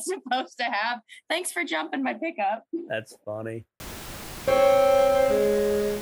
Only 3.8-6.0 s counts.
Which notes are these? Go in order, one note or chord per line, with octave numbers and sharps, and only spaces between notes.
C4 C#5
G#3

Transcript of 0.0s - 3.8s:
supposed to have. Thanks for jumping my pickup." that's funny.